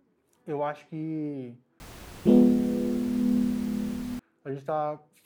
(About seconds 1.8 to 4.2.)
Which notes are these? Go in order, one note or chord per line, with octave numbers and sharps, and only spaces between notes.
F3 G#3 B3